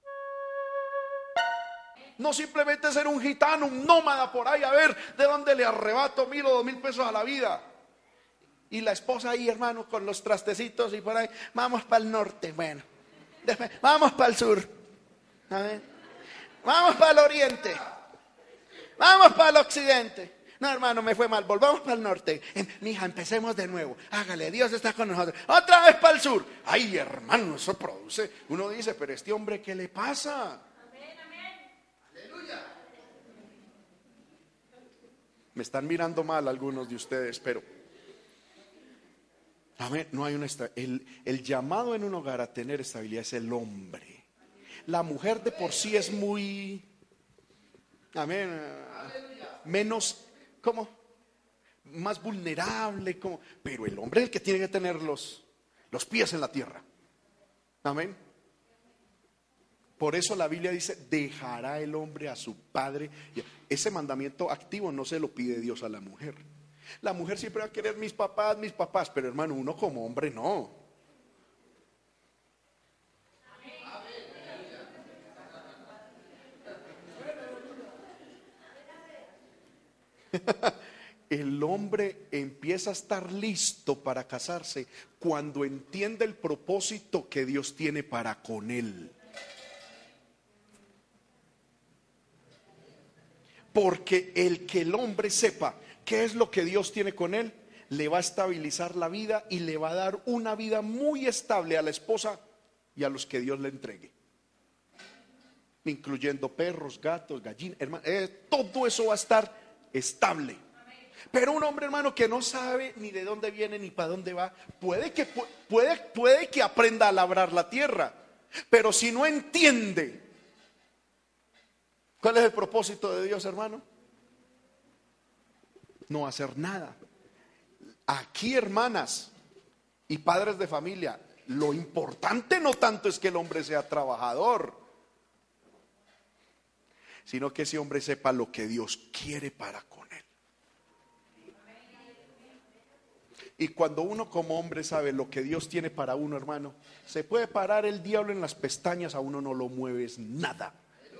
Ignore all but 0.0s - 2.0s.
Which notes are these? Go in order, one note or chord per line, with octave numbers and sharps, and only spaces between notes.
C#5
F5 A#5 F#6